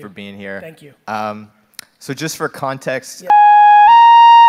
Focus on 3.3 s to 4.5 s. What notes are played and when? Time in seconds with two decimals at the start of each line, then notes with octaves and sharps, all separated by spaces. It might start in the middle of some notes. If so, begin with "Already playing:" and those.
Already playing: G#5
3.88 A#5